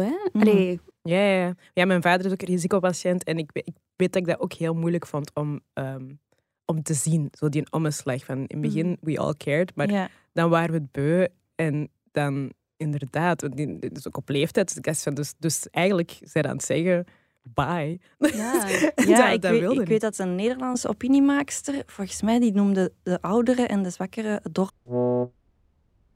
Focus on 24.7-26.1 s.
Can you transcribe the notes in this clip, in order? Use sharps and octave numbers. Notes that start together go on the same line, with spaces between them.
B2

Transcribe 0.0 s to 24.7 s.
Hè. Allee, Ja, ja, ja. ja, mijn vader is ook een risicopatiënt en ik, ik weet dat ik dat ook heel moeilijk vond om, ehm, om te zien. Zo die omslag van in het begin, we all cared, maar dan waren we het beu en dan inderdaad, dit is ook op leeftijd, dus, dus, dus eigenlijk zijn aan het zeggen, bye. Ja, Dat- ja ik, dat weet, wilde ik niet. weet dat een Nederlandse opiniemaakster, volgens mij, die noemde de ouderen en de zwakkeren door